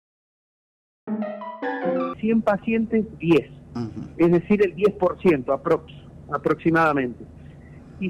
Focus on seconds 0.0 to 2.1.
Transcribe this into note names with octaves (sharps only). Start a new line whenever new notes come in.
G#3 A3
D#5 E5
B5
C#4 B4 G5 A5 G#6 A6
F#3 C4 F4 C5 F#5
D6 E6